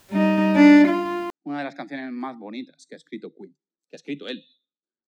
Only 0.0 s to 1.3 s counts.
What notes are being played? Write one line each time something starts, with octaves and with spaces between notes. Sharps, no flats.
G3 D#4
D4
F4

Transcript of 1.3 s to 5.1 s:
una de las canciones más bonitas que ha escrito Queen, que ha escrito él.